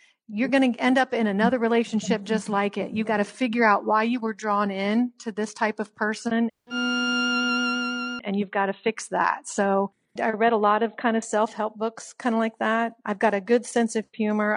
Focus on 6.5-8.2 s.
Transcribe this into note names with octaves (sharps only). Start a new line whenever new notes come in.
B3 F6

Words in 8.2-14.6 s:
and you've got to fix that. So I read a lot of kind of self-help books kind of like that. I've got a good sense of humor.